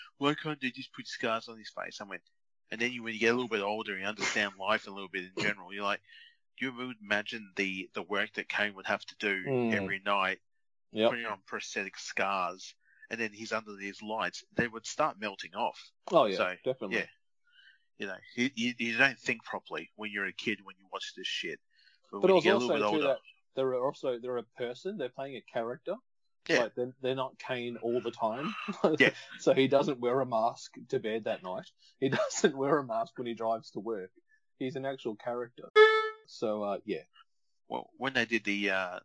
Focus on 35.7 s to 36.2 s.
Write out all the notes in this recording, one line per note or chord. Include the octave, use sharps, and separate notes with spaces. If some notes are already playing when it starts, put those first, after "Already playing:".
A4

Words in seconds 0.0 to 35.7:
why can't they just put scars on his face? I went, and then you, when you get a little bit older, and you understand life a little bit in general. You're like, you would imagine the the work that Kane would have to do Hmm. every night, Yep. putting on prosthetic scars, and then he's under these lights, they would start melting off. Oh yeah, So, definitely. yeah. You know, you, you, don't think properly when you're a kid when you watch this shit. But, But when it you was get a little also bit older, that they're also they're a person. They're playing a character. Yeah. Like they're, they're not Kane all the time. Yeah. so he doesn't wear a mask to bed that night. He doesn't wear a mask when he drives to work. He's an actual character.